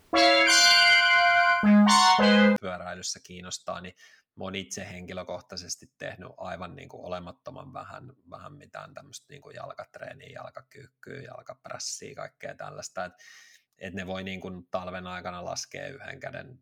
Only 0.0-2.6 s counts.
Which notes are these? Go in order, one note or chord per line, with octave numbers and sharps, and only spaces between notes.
E4 C#5 F5
F5 C6 F#6 G6 D7
G#3
F#5 A#5 C6 C#6 A6
G#3 B4 C5